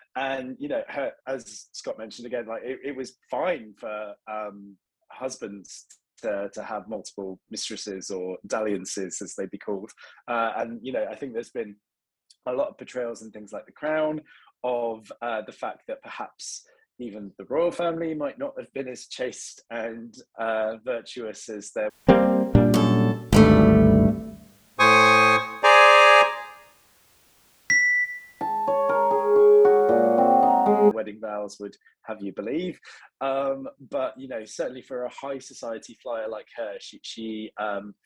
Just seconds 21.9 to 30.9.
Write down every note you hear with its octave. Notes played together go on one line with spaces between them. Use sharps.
G3 A#3 C4
A#2 G3 D4
F#2 A4
G#1 D2 G2 G3 A3
A2 C5 G#5 C#6 D#6
G#4 C5 D5 G#5 A#5
B6
A5
C#5
A#4
G#4
C#6
F#4
A#2
C4
D#4
G#3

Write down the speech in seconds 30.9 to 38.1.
wedding vows would have you believe. Um, but you know, certainly for a high society flyer like her, she she um,